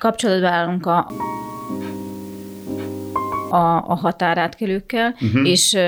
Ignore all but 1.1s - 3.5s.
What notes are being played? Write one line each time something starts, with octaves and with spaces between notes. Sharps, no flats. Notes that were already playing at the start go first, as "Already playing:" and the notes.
Already playing: C2 A#2 G#3 D#4 C#6
A#5
G2 G3 C4 D#4
G2 G3 C4 D#4
C6
C#6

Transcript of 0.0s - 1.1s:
Kapcsolatban állunk a,